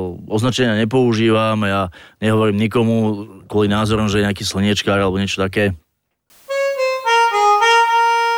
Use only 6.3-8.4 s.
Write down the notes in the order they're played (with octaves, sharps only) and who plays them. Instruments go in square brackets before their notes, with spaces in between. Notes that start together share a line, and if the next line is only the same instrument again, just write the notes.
[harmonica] C#5
C5
A#4
G#4
A#4
A#4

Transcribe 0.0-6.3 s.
označenia nepoužívam, ja nehovorím nikomu kvôli názorom, že je nejaký slniečkár alebo niečo také.